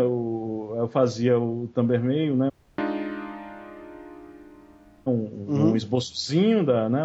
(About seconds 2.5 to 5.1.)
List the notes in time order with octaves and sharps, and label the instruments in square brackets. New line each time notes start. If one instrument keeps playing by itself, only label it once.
[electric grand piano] G#3 D4 D#4 F4